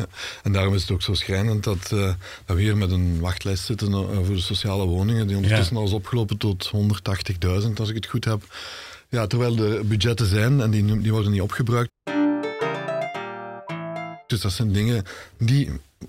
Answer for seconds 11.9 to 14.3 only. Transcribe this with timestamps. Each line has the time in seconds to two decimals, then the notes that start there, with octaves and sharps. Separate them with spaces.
12.07 A#2 G3 D4
12.43 A4
12.61 C#3 E3 G3 A#4
12.74 D5
12.88 E5
13.01 F5
13.14 A#2 G3
13.69 A2 E3
13.96 F5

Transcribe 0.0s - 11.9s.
ja, en daarom is het ook zo schrijnend dat, uh, dat we hier met een wachtlijst zitten uh, voor de sociale woningen, die ondertussen ja. al is opgelopen tot 180.000, als ik het goed heb. Ja, terwijl er budgetten zijn en die, die worden niet opgebruikt.